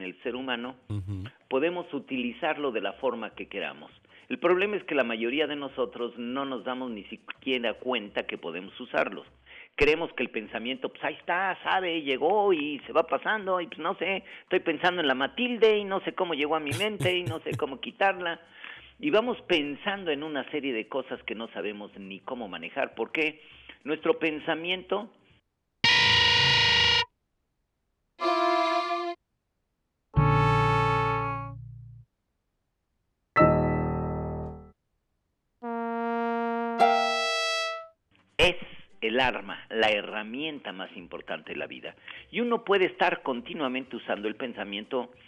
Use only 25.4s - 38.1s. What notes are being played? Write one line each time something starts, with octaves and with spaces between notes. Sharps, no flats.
A#4 B4
E4 F4 D6
A#1 D3 C#4 A4
D#1 D#4 D#5 E6 B6
A#3
A#4 E5 F5 G5